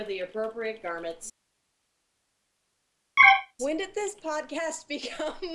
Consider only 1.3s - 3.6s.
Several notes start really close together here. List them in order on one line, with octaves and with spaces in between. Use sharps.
C#6 C6 G5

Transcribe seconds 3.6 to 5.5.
When did this podcast become